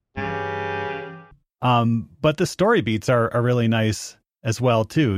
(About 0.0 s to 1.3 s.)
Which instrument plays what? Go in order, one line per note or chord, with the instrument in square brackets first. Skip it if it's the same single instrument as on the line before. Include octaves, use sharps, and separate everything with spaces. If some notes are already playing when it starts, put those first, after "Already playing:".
[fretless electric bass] G2 [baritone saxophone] C#3 [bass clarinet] E3 [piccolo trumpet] G4